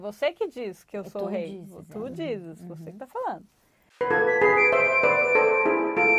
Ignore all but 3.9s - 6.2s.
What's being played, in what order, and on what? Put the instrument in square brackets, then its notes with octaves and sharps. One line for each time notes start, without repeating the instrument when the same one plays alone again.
[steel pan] B4
[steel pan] F4 A4 [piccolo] G#6
[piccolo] B6
[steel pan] G#4 B4 [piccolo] C7
[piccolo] D7
[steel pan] C5 E5 [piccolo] D7
[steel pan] B4 D5
A4 C5
E4 G#4
[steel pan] F4 A4 [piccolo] D7